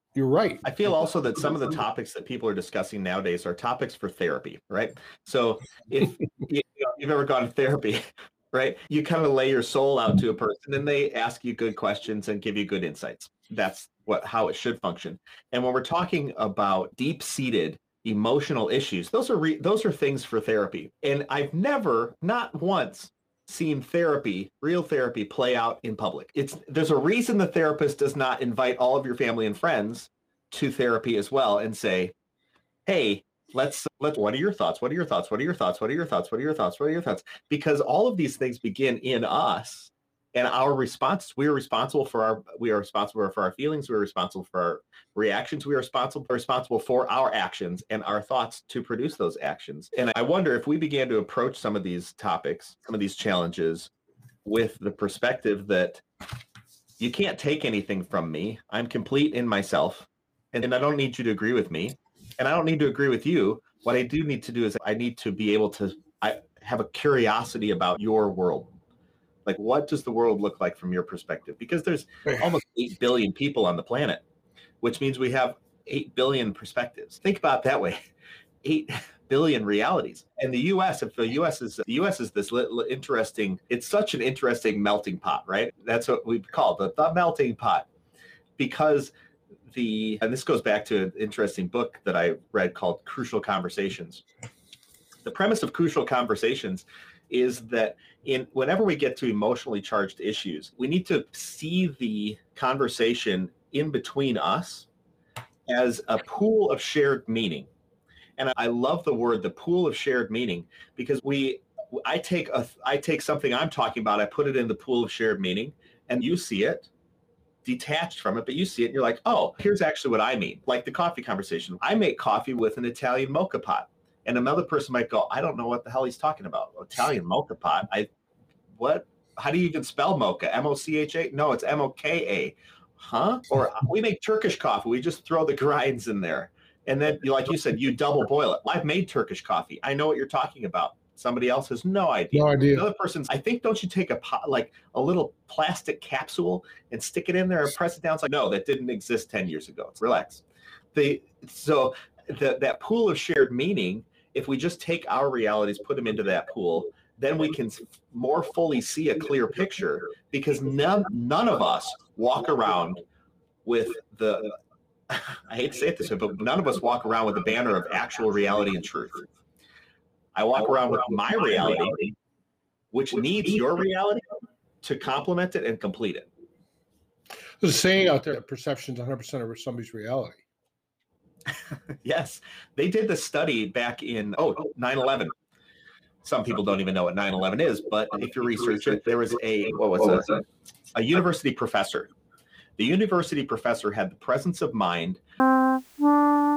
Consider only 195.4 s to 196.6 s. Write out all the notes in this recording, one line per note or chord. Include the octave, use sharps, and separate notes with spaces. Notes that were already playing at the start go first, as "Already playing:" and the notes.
Already playing: C4
D4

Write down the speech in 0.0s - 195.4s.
you're right. I feel also that some of the topics that people are discussing nowadays are topics for therapy, right? So if you have ever gone to therapy, right, you kind of lay your soul out to a person and they ask you good questions and give you good insights. That's what how it should function. And when we're talking about deep-seated emotional issues. Those are re- those are things for therapy. And I've never, not once, seen therapy, real therapy, play out in public. It's there's a reason the therapist does not invite all of your family and friends to therapy as well and say, "Hey, let's let what are your thoughts? What are your thoughts? What are your thoughts? What are your thoughts? What are your thoughts? What are your thoughts?" Because all of these things begin in us and our response we are responsible for our we are responsible for our feelings we're responsible for our reactions we are responsible responsible for our actions and our thoughts to produce those actions. And i wonder if we began to approach some of these topics some of these challenges with the perspective that you can't take anything from me. I'm complete in myself and, and i don't need you to agree with me and i don't need to agree with you. What i do need to do is i need to be able to i have a curiosity about your world like, what does the world look like from your perspective? Because there's almost 8 billion people on the planet, which means we have 8 billion perspectives. Think about that way 8 billion realities. And the US, if the US is, the US is this little interesting, it's such an interesting melting pot, right? That's what we call the, the melting pot. Because the, and this goes back to an interesting book that I read called Crucial Conversations. The premise of Crucial Conversations is that in whenever we get to emotionally charged issues, we need to see the conversation in between us as a pool of shared meaning. And I love the word the pool of shared meaning because we I take a I take something I'm talking about, I put it in the pool of shared meaning and you see it detached from it, but you see it and you're like, oh, here's actually what I mean. Like the coffee conversation. I make coffee with an Italian mocha pot. And another person might go, I don't know what the hell he's talking about. Italian mocha pot. I what? How do you even spell mocha? M O C H A? No, it's M O K A. Huh? Or we make Turkish coffee. We just throw the grinds in there. And then, like you said, you double boil it. I've made Turkish coffee. I know what you're talking about. Somebody else has no idea. No idea. Another person's. I think don't you take a pot, like a little plastic capsule and stick it in there and press it down? It's like no, that didn't exist ten years ago. It's relax. The so the, that pool of shared meaning if we just take our realities, put them into that pool, then we can more fully see a clear picture because none, none of us walk around with the, I hate to say it this way, but none of us walk around with a banner of actual reality and truth. I walk around with my reality, which needs your reality to complement it and complete it. There's a saying out there that perception is 100% of somebody's reality. yes, they did the study back in oh 9/11. Some people don't even know what 9/11 is, but if you research it, there was a what was it? A university professor. The university professor had the presence of mind